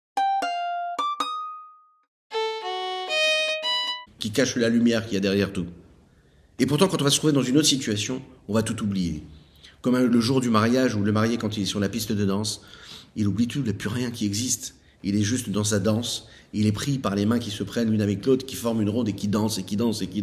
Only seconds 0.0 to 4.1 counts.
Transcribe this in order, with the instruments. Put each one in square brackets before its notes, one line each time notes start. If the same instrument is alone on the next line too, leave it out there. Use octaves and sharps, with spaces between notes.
[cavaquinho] G5
F5
D6
D#6
[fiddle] A4
F#4
D#5
B5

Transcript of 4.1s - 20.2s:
qui cachent la lumière qu'il y a derrière tout. Et pourtant, quand on va se trouver dans une autre situation, on va tout oublier. Comme le jour du mariage, où le marié, quand il est sur la piste de danse, il oublie tout, il n'y a plus rien qui existe. Il est juste dans sa danse, il est pris par les mains qui se prennent l'une avec l'autre, qui forment une ronde et qui dansent et qui dansent et qui